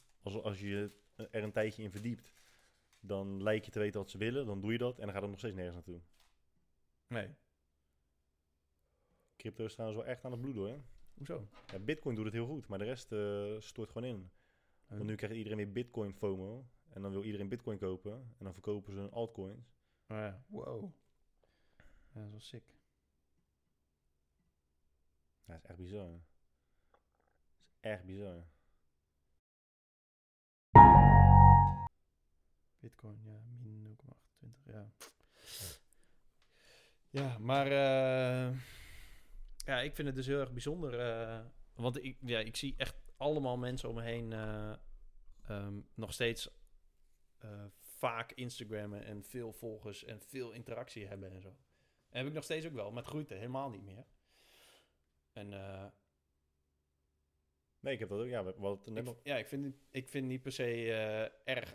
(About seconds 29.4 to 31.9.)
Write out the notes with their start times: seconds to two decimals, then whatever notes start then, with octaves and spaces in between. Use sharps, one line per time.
30.75 C2 G2 B2 G#5 A#5
30.94 F#1